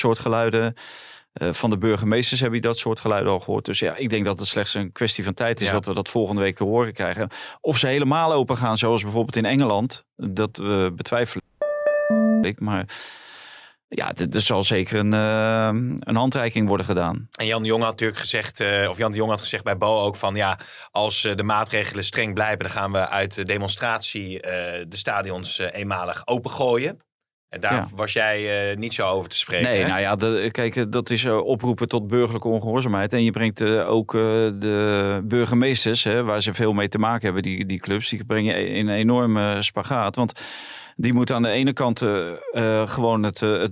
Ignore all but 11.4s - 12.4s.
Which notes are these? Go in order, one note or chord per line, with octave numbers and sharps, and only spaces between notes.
D5
D5
A3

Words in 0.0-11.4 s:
soort geluiden. Eh, van de burgemeesters heb je dat soort geluiden al gehoord. Dus ja, ik denk dat het slechts een kwestie van tijd is Ja. dat we dat volgende week te horen krijgen. Of ze helemaal open gaan, zoals bijvoorbeeld in Engeland. Dat eh, betwijfel